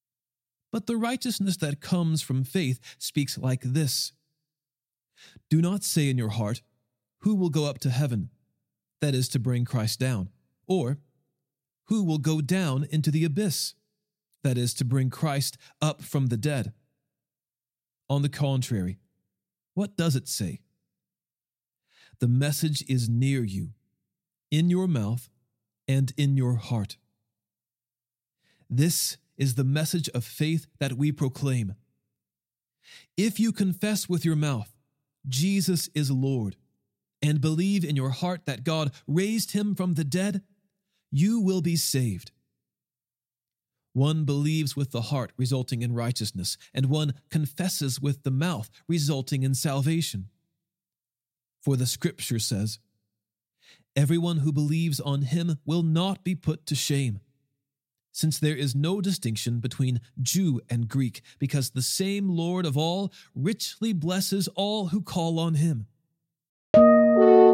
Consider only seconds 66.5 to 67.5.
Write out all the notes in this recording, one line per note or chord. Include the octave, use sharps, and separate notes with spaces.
A#3 D#5
F#4 A4